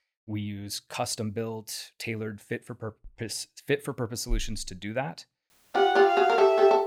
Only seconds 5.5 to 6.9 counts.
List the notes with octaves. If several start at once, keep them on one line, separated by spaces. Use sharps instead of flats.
F4 G4 F#5
F4 G4
F5
F#4 G#4
A#4
G4 A4 E5
G4 A4
A4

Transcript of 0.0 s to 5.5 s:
We use custom built, tailored, fit for purpose, fit for purpose solutions to do that.